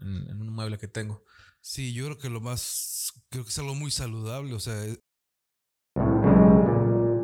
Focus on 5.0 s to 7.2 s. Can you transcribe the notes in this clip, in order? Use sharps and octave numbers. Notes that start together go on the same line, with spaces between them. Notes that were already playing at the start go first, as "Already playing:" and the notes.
C2 A2
B1 C#3 G3 G#3
A#2